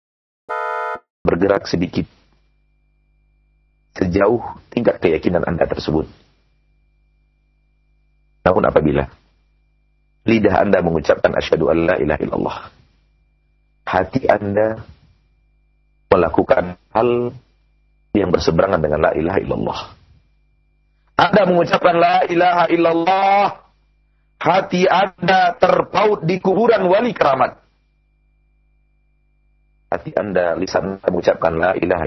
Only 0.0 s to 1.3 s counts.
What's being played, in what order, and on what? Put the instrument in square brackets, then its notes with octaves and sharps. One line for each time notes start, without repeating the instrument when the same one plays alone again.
[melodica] A4 B4 D#5 F5